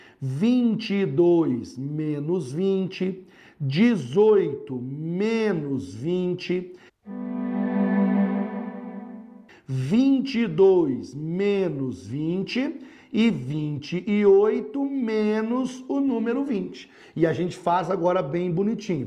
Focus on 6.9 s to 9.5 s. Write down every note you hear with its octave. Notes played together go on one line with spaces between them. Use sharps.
G3 A3 B3